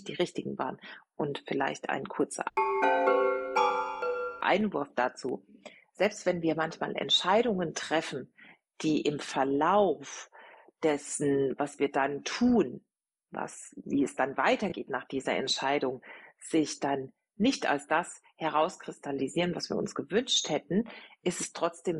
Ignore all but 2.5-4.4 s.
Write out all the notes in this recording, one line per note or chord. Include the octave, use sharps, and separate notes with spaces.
G4 A5
C#4 A4 C5 F5 A5
G4 B4 C5
B4 G#5 A5 B5 D6 D#6
B4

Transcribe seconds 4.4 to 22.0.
Einwurf dazu. Selbst wenn wir manchmal Entscheidungen treffen, die im Verlauf dessen, was wir dann tun, was, wie es dann weitergeht nach dieser Entscheidung, sich dann nicht als das herauskristallisieren, was wir uns gewünscht hätten, ist es trotzdem